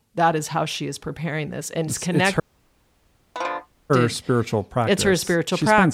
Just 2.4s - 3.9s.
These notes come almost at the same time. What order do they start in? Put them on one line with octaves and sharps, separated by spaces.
B3 F3 D3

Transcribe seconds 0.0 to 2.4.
That is how she is preparing this, and it's, connected.